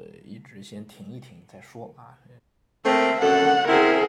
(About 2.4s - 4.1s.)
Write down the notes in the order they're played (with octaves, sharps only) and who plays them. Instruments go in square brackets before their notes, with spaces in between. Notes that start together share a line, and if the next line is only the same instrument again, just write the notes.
[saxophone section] A3 A#3 C4 [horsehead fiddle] E5
[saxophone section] F#2 A4 [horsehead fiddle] F#5
[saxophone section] C4 E4 [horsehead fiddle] G#4 A#4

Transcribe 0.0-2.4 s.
一直先停一停再说啊。